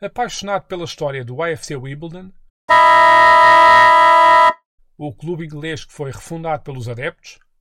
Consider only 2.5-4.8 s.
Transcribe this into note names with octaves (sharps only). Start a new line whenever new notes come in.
E4 D#5 E5 A#5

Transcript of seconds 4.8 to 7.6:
o clube inglês que foi refundado pelos adeptos,